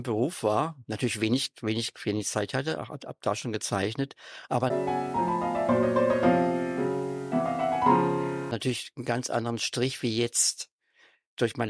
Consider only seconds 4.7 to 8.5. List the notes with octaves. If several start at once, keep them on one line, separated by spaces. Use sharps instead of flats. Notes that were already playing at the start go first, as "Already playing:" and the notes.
Already playing: C#3 F#3 D5 E5
F#5 G#5
A2 F3 G#5 A#5
A5 B5
D#5 F5
D5 E5
A#2 F#3 C5 D5
C#5 D#5
C5 D5
C#5 D#5
C3 F3 D#5 F5
C#3 F#3
C3 E3 E5 F#5
D#5 F5
E5 F#5
F#5 G#5
B5
C#3 F3 A#5 C6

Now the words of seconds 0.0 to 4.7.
Beruf war, natürlich wenig, wenig, wenig Zeit hatte, hab, hab da schon gezeichnet, aber